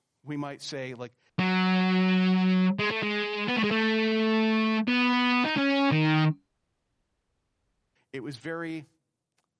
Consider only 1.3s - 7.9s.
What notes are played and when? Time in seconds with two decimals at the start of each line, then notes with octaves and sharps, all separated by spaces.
1.39 F#3
2.79 G#3
2.91 A3
3.03 G#3
3.48 B3
3.56 A3
3.63 G#3
3.71 A3
4.88 B3
5.46 D#4
5.58 C#4
5.92 D#3